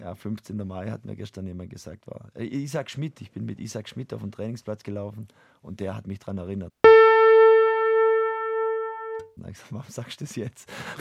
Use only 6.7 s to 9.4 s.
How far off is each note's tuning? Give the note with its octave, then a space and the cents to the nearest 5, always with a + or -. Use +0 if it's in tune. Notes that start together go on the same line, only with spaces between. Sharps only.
A4 +20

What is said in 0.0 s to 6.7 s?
Ja, 15. Mai hat mir gestern jemand gesagt, war äh, Isaac Schmidt, ich bin mit Isaac Schmidt auf den Trainingsplatz gelaufen und der hat mich daran erinnert.